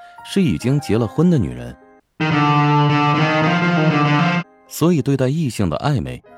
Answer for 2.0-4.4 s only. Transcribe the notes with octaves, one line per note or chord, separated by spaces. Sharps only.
D#3
D3
D3
D3
D#3
D#3
F3
F3
D#3
D3
D3
F3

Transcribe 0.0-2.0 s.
是已经结了婚的女人，